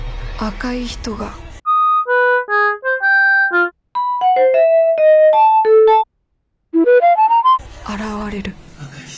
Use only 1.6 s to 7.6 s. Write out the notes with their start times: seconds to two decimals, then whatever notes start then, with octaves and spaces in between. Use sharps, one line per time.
1.66 D#6
2.08 B4
2.49 G#4
2.84 C5
3.02 G5
3.52 F4
3.95 B5
4.21 F#5
4.36 C5
4.54 E5
4.98 D#5
5.33 A5
5.65 A4
5.87 A5
6.73 E4
6.86 B4
7.02 F5
7.17 A5
7.29 A#5
7.44 C6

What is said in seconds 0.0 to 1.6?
赤い人が